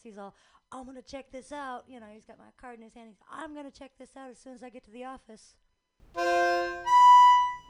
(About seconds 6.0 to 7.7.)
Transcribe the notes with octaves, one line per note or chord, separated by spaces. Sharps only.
F4 C5
B5